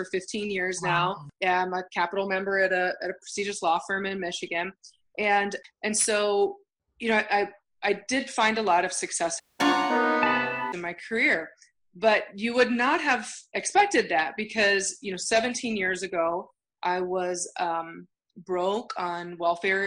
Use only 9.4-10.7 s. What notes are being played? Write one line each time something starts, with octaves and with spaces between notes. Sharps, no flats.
D4 F4 C#5 F#5 A#5 F#6
A#3 B3 D#4
C3 A5 B5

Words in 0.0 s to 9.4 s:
15 years now. Yeah, i'm a capital member at a, at a prestigious law firm in michigan. And and so you know i i did find a lot of success